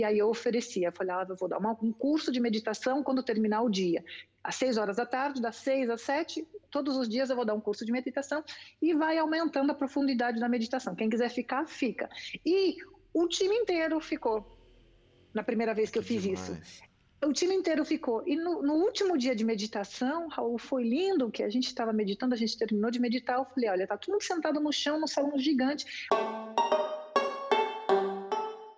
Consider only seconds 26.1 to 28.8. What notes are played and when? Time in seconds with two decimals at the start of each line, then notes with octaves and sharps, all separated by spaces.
26.11 A3
26.58 A#5
26.72 D#5
27.16 C#5
27.51 A4
27.89 G3
28.32 A4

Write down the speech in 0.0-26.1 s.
aí eu oferecia, falava, ah, vou dar uma, um curso de meditação quando terminar o dia às seis horas da tarde, das seis às sete, todos os dias eu vou dar um curso de meditação e vai aumentando a profundidade da meditação. Quem quiser ficar, fica. E o time inteiro ficou na primeira vez que eu fiz Demais. isso. O time inteiro ficou. E no, no, último dia de meditação, Raul, foi lindo que a gente estava meditando, a gente terminou de meditar. Eu falei: olha, tá todo mundo sentado no chão, num salão gigante.